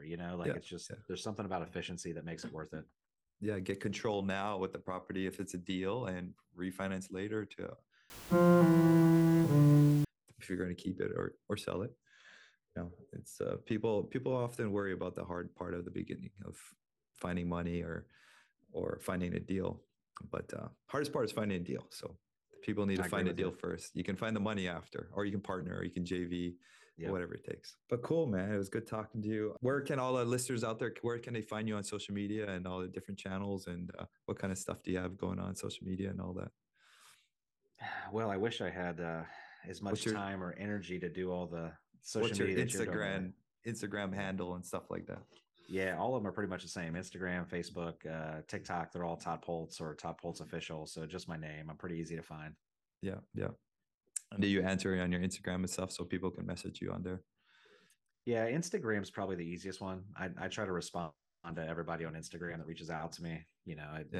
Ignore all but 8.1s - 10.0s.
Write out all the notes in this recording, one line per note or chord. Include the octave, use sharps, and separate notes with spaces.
F3
E3
D3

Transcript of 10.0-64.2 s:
if you're going to keep it or or sell it you know it's uh, people people often worry about the hard part of the beginning of finding money or or finding a deal but uh hardest part is finding a deal so people need I to find a deal you. first you can find the money after or you can partner or you can jv yeah. whatever it takes. But cool, man. It was good talking to you. Where can all the listeners out there, where can they find you on social media and all the different channels and uh, what kind of stuff do you have going on social media and all that? Well, I wish I had uh, as much your, time or energy to do all the social what's media. Your Instagram, Instagram handle and stuff like that. Yeah, all of them are pretty much the same. Instagram, Facebook, uh, TikTok, they're all Todd Pultz or Todd Pultz official. So just my name. I'm pretty easy to find. Yeah, yeah. And do you answer on your Instagram and stuff so people can message you on there? Yeah, Instagram is probably the easiest one. I, I try to respond to everybody on Instagram that reaches out to me, you know, at, yeah.